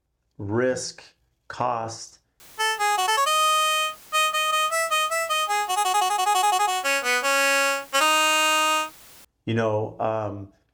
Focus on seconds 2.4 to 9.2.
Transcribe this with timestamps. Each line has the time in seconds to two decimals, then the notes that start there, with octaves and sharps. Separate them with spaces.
2.59 A4
2.79 G#4
2.98 F#4
3.08 A4
3.17 C#5
3.26 D#5
4.14 D#5
4.34 D#5
4.52 D#5
4.72 E5
4.91 D#5
5.11 E5
5.30 D#5
5.49 G#4
5.69 F#4
5.77 G#4
5.85 F#4
5.94 G#4
6.01 F#4
6.10 G#4
6.18 F#4
6.26 G#4
6.35 F#4
6.43 G#4
6.52 F#4
6.59 G#4
6.68 F#4
6.84 C#4
7.04 B3
7.24 C#4
7.94 C#4
8.01 D#4